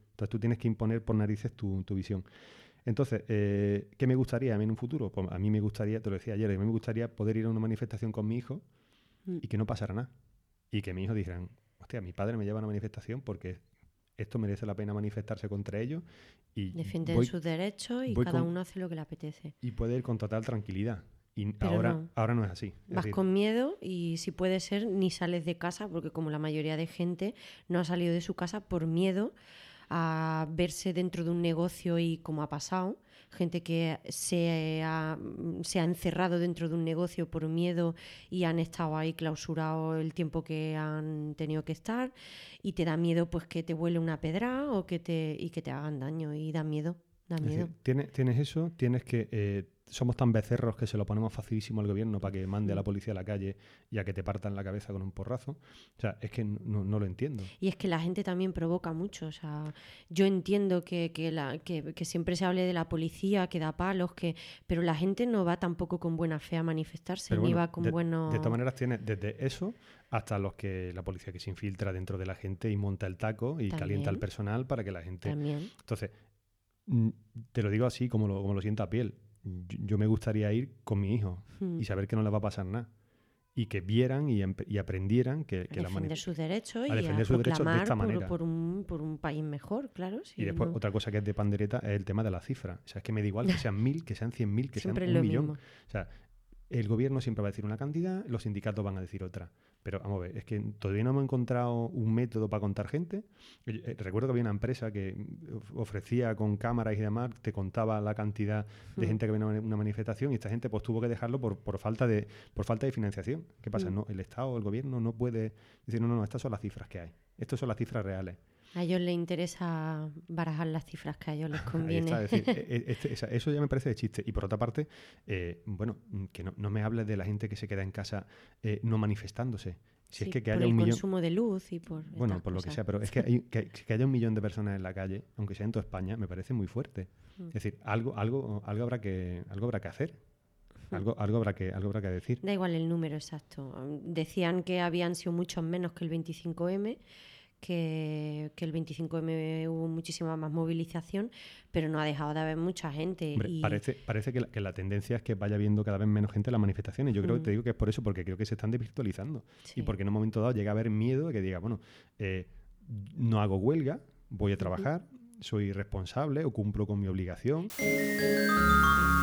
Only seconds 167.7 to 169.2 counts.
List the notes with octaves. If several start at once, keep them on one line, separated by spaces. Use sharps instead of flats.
D#3 G#3 C#4 C7
A#6
D#3 G#3 C#4 G#6
G6
D#6
C#2 C#3 F3 F6
D#6
C#6
C#2 C#3 F3